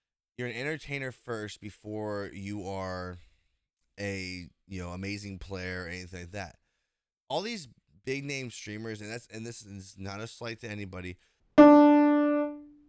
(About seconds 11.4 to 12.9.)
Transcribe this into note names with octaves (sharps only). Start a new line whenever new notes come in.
D4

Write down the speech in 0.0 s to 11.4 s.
You're an entertainer first before you are a, you know, amazing player or anything like that. All these big name streamers and that's and this is not a slight to anybody,